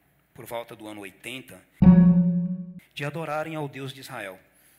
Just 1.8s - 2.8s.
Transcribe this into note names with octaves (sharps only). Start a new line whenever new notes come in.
F3 F#3